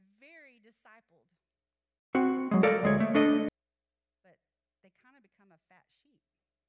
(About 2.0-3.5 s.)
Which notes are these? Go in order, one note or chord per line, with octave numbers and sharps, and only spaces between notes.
C4 F#4
F#3 G#3
A4 A#4 D5 F5
D2 G#3 C#5
A3
A3 D4 A4 D#5